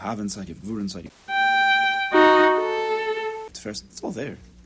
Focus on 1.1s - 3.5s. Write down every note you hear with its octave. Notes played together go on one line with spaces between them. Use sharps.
G5
D#4 F#4
A4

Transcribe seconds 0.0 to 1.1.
hava inside, you have gvur inside, you